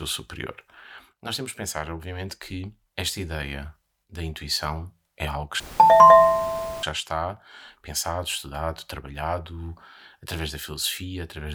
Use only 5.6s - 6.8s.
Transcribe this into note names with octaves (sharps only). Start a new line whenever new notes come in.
A5
E5
C6
E5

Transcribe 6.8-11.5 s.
já está pensado, estudado, trabalhado através da filosofia, através